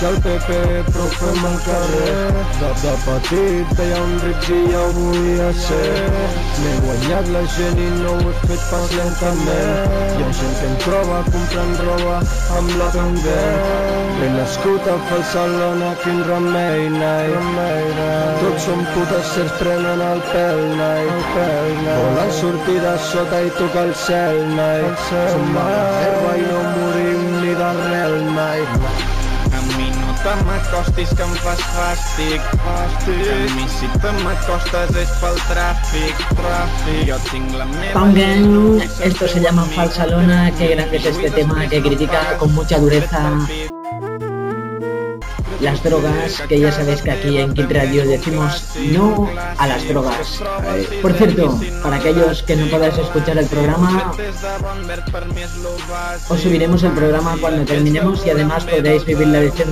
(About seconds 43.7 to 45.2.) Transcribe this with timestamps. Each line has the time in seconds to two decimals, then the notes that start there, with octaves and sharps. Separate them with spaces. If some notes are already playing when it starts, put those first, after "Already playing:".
Already playing: E4
43.84 F5
43.92 A#2
44.01 G4
44.07 A4
44.20 A#2 A4
44.28 G4
44.51 A3 A4
44.81 E4 A#4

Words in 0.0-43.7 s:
que el PP, però fem al carrer. De, de petit deia un rics i ja ho volia ser. M'he guanyat la gent i no ho he fet pas lentament. Hi ha gent que em troba comprant roba amb la també. Ben nascut a Barcelona, quin remei, nai. Tots són putes, se'ls prenen el pèl, nai. Volen sortir de sota i tocar el cel, nai. Som la reserva i no morim ni d'arrel, nai. A mi no te m'acostis que em fas fàstic, fàstic. A mi si te m'acostes és pel tràfic, tràfic. Jo tinc la meva... Pound Gang, esto se llama Falsalona, qué grande es este tema que critica con mucha dureza